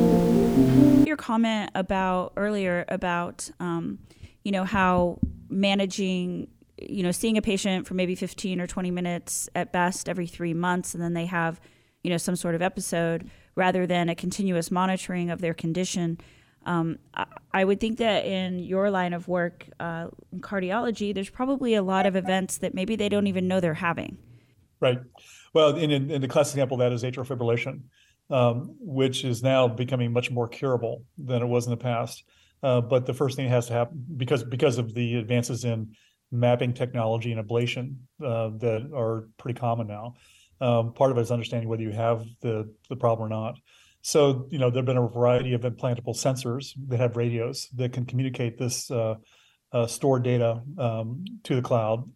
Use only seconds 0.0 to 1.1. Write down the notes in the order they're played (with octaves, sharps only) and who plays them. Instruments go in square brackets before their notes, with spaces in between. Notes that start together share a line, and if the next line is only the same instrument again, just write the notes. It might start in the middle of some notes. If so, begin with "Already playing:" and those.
Already playing: [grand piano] F3 A#3 D#4
A#3
G4
C3
D4